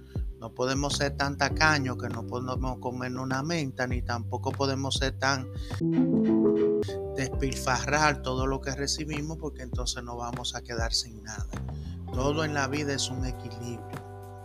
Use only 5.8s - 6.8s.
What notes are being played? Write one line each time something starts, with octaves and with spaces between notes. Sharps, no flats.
E3
C4
A3
E4
G#4
G#4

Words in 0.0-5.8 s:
No podemos ser tan tacaños que no podemos comer una menta, ni tampoco podemos ser tan